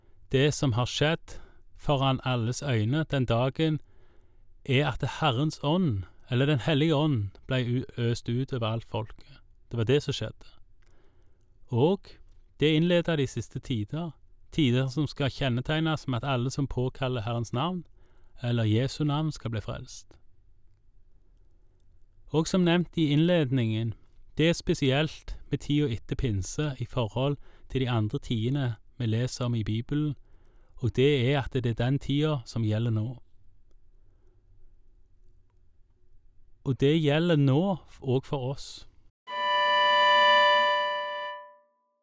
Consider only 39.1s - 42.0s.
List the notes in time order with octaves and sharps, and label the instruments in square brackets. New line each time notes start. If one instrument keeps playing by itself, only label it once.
[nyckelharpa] D5 B5